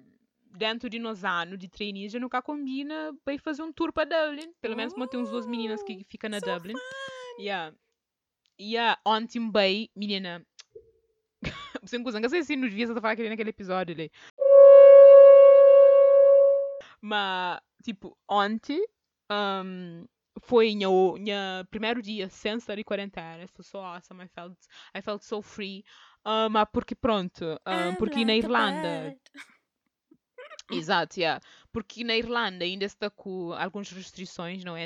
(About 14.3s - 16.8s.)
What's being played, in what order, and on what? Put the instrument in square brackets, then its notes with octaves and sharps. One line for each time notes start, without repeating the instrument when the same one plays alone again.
[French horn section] C5 C#5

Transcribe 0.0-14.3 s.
dentro de nós anos de trainees, nunca combina para ir fazer um tour para Dublin. Pelo menos como tem uns duas meninas que ficam na so Dublin. Yeah. Yeah, ontem bem, menina. Coisa, não sei se nos dias eu falar aquele naquele episódio ali.